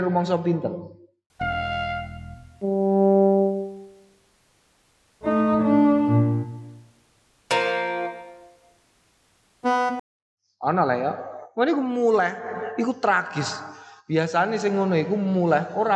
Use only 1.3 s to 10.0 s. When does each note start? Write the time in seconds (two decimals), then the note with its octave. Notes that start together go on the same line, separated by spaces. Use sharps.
1.41 E1 F5
2.63 G3
5.23 A3 D#4
5.63 D4
6.06 A#2
7.51 F3 A#3
9.64 B3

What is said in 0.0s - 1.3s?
rumangsa pinter.